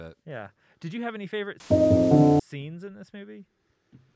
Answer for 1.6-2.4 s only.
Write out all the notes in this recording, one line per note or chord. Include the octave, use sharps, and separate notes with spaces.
F2 D#4
F2
D3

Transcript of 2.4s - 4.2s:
scenes in this movie?